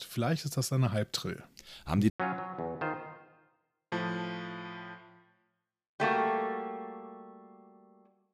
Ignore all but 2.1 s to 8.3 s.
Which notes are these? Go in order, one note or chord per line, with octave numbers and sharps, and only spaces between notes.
F#3 C#4 F4
F#3
E2
D#3 F4 C5
A2 F3 A5
G3 A3 A#3 F#4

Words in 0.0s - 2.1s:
vielleicht ist das dann eine Halbtrill. Haben die